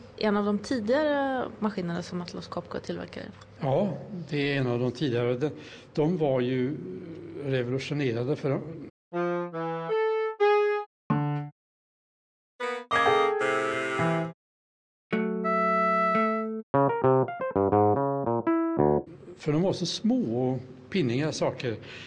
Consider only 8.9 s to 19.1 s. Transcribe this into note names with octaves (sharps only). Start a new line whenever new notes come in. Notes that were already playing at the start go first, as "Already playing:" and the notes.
F3
E3
A4
G#4
D3
A#3 B3
C#3 A#3 D#5 D6 G#6
G#4 A4 G5
A2 C3
E3
F#3 A3
E5
A3
C#3
A#4
C3
F5
C5
G2
G#2
C#3
A#2
E4
D2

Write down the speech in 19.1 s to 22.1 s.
för de var så små och pinniga saker.